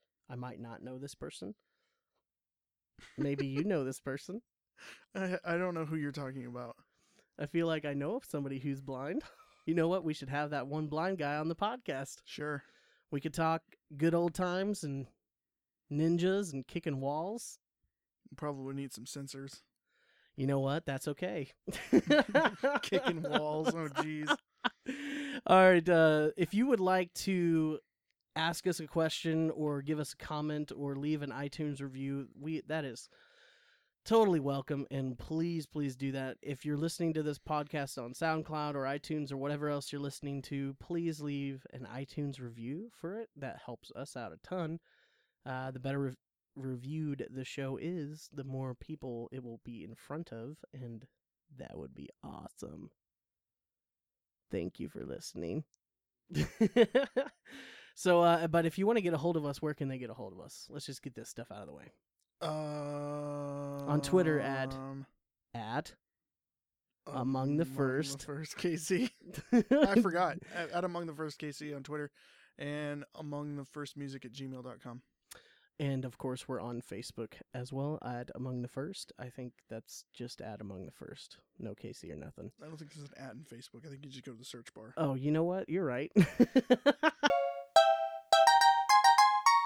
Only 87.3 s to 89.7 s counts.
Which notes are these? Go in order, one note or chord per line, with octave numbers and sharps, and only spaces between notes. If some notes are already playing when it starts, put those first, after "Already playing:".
Already playing: C#5 F5
E5 G5
E5 G5
G5 A#5
G5 A#5
G#5 C6
G5 A#5
G#5 C6
A#5 C#6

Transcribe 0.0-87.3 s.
i might not know this person maybe you know this person I, I don't know who you're talking about. i feel like i know of somebody who's blind you know what we should have that one blind guy on the podcast Sure. we could talk good old times and ninjas and kicking walls Probably need some sensors. you know what that's okay Kicking walls. Oh, jeez. All right. Uh, if you would like to ask us a question or give us a comment or leave an iTunes review, we that is totally welcome. And please, please do that. If you're listening to this podcast on SoundCloud or iTunes or whatever else you're listening to, please leave an iTunes review for it. That helps us out a ton. Uh, the better rev- reviewed the show is, the more people it will be in front of, and that would be awesome. Thank you for listening. so, uh, but if you want to get a hold of us, where can they get a hold of us? Let's just get this stuff out of the way. Uh, on Twitter at- At Among the First. first KC. I forgot. At, at Among the First KC on Twitter, and Among the First Music at gmail.com. And of course, we're on Facebook as well at Among the First. I think that's just at Among the First. No Casey or nothing. I don't think there's an ad in Facebook. I think you just go to the search bar. Oh, you know what? You're right.